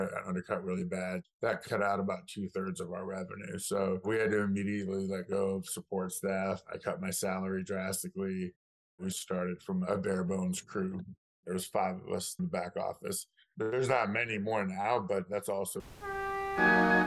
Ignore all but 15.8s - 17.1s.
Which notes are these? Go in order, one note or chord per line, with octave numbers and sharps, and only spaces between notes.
G4
F#3 A#3 D#4 G#5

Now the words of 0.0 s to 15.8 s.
uh, undercut really bad. That cut out about two thirds of our revenue. So we had to immediately let go of support staff. I cut my salary drastically. We started from a bare bones crew. There was five of us in the back office. There's not many more now, but that's also